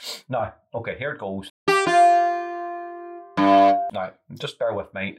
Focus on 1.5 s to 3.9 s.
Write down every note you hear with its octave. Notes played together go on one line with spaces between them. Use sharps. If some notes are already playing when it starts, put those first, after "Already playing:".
G4
F4
G2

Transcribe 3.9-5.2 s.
Now, just bear with me.